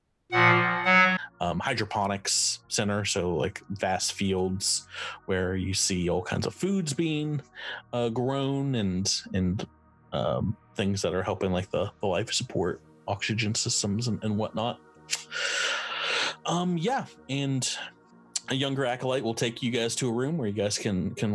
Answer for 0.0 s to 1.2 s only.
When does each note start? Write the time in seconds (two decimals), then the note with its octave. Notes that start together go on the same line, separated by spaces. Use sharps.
0.32 A#2 F3 F#5
0.85 F#3 F#5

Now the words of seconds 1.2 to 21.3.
um, hydroponics center. So like vast fields where you see all kinds of foods being uh, grown and and um, things that are helping like the, the life support oxygen systems and, and whatnot. Um, yeah, and a younger acolyte will take you guys to a room where you guys can can